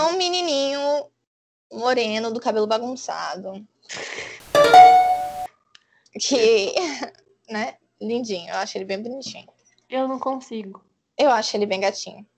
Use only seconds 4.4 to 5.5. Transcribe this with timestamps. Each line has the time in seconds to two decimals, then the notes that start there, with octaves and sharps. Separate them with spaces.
4.55 D5
4.64 A#4
4.73 F#5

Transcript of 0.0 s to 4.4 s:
é um menininho moreno do cabelo bagunçado.